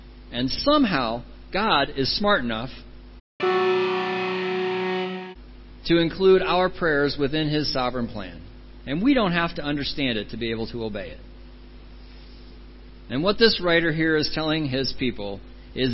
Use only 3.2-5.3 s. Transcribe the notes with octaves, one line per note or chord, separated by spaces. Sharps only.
F#3 F#4 D5 E6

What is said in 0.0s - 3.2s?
And somehow, God is smart enough